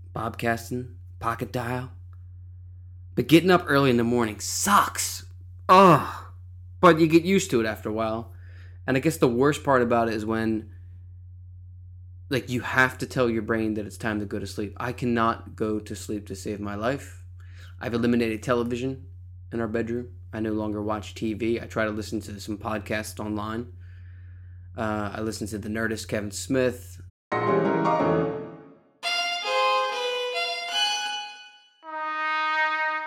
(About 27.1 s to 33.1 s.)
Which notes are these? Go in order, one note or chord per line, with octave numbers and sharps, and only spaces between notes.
A#1 G#3 F#5 C6 A#6 C#7
E3 G3 G#3 C4 C#4
C#3 E3 A#4
D#5 F5 A#5 C#6 D6
F2 B2 D3 E3 A3 C#4
F5
G#4 C5
B4
F5
G#5 F#6
D#4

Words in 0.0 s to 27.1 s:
bobcasting, pocket dial, but getting up early in the morning sucks. Ugh. But you get used to it after a while. And I guess the worst part about it is when like you have to tell your brain that it's time to go to sleep. I cannot go to sleep to save my life. I've eliminated television in our bedroom. I no longer watch TV. I try to listen to some podcasts online. Uh, I listen to the Nerdist Kevin Smith.